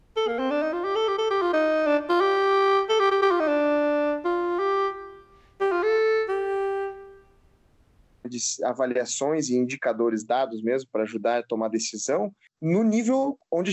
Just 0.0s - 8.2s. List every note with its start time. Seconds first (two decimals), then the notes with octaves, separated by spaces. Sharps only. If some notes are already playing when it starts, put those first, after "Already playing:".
0.17 A4
0.28 A#3
0.39 C4
0.51 D4
0.62 D#4
0.73 F4
0.84 G4
0.96 A4
1.08 G4
1.18 A4
1.31 G4
1.42 F4
1.53 D#4
1.87 D4
2.09 F4
2.21 G4
2.89 A4
2.99 G4
3.11 G4
3.22 G4
3.31 F4
3.40 D#4
3.48 D4
4.25 F4
4.59 G4
5.61 G4
5.72 F4
5.83 A4
6.29 G4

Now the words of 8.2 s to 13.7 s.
de avaliações e indicadores dados mesmo para ajudar a tomar decisão no nível onde a